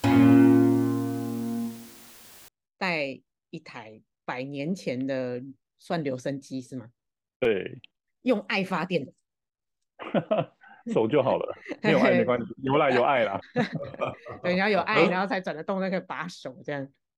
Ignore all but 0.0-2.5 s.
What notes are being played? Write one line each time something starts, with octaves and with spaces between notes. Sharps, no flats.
A#2 C#4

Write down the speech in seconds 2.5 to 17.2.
带一台百年前的算留声机是吗？对，用爱发电的。手就好了， 没有爱没关系， 有来有爱啦。对，你要有爱，然后才转得动那个把手，这样。